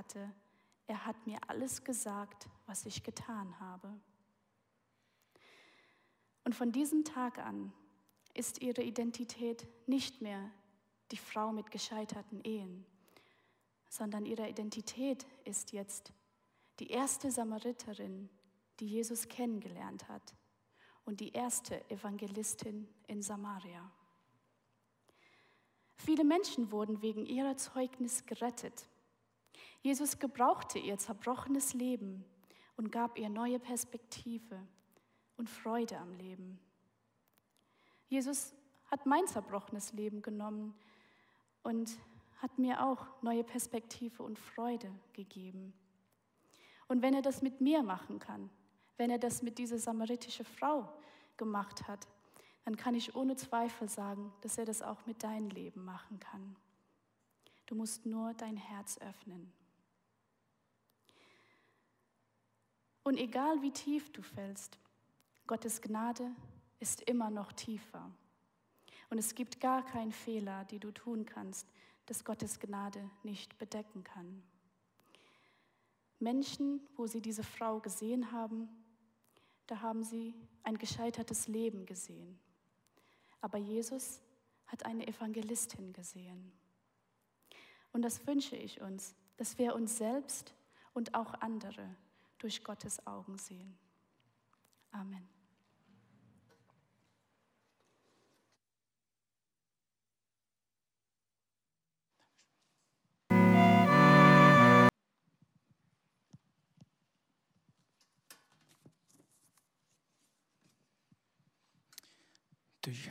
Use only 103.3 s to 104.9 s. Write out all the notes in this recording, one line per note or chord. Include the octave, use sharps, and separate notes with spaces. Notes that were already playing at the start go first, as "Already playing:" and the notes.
Already playing: A2 F#3 B3
F5
D3 F#3 B3 D5
B2 F#3 B3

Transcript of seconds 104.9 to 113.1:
Durch